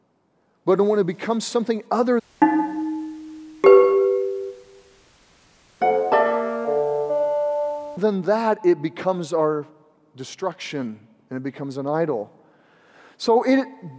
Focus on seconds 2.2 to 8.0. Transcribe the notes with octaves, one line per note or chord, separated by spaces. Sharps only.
D#4
G4 B4
F2 F#5
A#3 D5 E5 A5
D3
D4